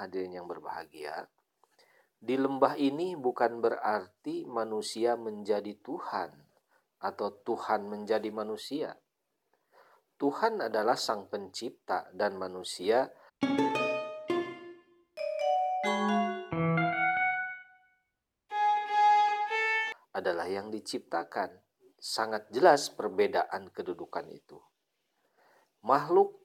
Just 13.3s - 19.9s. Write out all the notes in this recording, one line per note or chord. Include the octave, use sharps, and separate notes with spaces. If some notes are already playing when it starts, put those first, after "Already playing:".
C#4
A4
D#5
F4
D5 D#5
D5 F#5
G#3 F#4 G#4 G5 B5 C#6
F#4 F5
E3
F5
F#5
F#5
G#4
G#4
A4